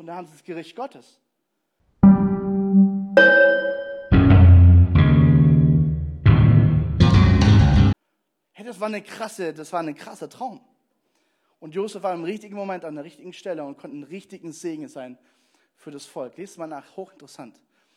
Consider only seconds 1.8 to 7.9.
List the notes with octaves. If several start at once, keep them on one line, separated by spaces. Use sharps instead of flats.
G3
C#5
D#1 F#2 F#3 C#4
F2
D#2 C#3
D1 D#2 A2 C3
D#2 A#2 F3
C2 F#2 F#3 G#3
E2 G#2 C3 D#3
C#2
D2 G2 C3